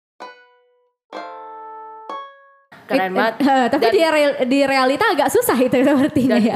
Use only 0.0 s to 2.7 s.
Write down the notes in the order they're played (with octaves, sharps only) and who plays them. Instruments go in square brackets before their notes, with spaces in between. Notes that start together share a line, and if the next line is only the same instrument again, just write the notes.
[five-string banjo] B4 F#5
[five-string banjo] D#3 C5 F5 [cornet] A4
[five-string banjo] C#5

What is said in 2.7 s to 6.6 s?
keren It- banget. eh, tapi dan, di, real- di realita agak susah itu sepertinya dan ya.